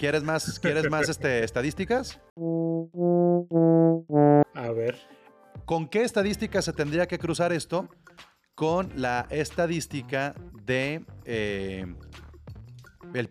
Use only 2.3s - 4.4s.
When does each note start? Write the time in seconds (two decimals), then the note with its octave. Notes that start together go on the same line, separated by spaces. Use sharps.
2.39 E3
2.97 F3
3.53 E3
4.12 D3